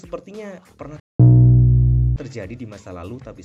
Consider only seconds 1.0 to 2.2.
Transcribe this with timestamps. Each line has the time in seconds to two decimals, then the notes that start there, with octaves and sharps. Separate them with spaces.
1.19 B1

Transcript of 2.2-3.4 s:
terjadi di masa lalu tapi